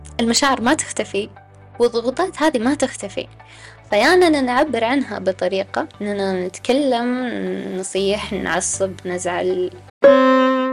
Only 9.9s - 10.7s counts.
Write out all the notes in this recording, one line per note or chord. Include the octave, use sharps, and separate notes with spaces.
C4 C#5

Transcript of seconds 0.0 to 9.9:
المشاعر ما تختفي والضغوطات هذه ما تختفي. فيا أننا نعبر عنها بطريقة أننا نتكلم نصيح نعصب نزعل